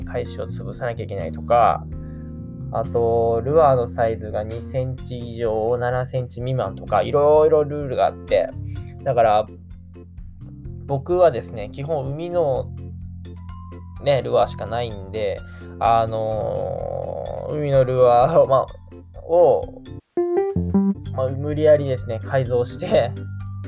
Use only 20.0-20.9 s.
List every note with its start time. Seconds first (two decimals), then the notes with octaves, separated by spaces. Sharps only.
20.17 F4
20.37 G4
20.56 F2
20.74 G3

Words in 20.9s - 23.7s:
まあ、無理やりですね、改造して、